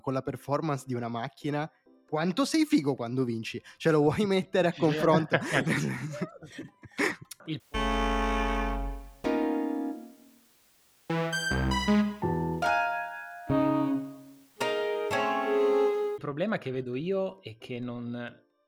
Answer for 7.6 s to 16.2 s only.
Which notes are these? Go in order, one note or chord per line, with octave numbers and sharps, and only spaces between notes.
F#1 C#3 A3
A#3 B3 C#4 D#4 F4 A#4
E3
G6
C2
B5
G#3
E2 F#4 A5
D#5 F5 F#5 G#5 A#5 F#6
C#3 D#4
D#4 G#4 A#4 F5
A3 C4 C#4
G#4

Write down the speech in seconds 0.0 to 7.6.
con la performance di una macchina, quanto sei figo quando vinci? Ce lo vuoi mettere a confronto? Il